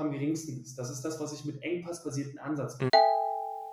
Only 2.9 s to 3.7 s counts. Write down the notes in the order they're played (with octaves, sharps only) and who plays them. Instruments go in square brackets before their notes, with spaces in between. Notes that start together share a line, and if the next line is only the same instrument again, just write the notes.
[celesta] A4 G5 G#5 [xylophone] E5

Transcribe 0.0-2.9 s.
am geringsten ist. Das ist das, was ich mit engpassbasierten Ansatz mache.